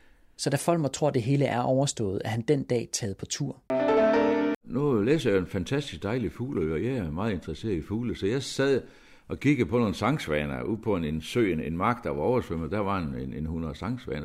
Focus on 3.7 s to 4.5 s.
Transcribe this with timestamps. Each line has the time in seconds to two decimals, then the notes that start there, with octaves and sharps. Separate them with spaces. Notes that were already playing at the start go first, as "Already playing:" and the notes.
Already playing: C3
3.80 D4
3.88 A4
3.97 A3
4.13 D4 A#4
4.31 D4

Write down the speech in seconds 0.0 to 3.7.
Så da Folmer tror, det hele er overstået, er han den dag taget på tur.